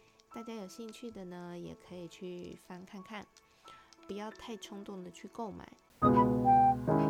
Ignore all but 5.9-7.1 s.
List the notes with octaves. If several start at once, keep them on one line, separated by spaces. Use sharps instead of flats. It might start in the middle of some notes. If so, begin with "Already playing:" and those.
C#2 B2 G#3 B3 D#6
B5
G5
D#3 G#3 C#4 E4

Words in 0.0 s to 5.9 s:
大家有兴趣的呢，也可以去翻看看，不要太冲动的去购买。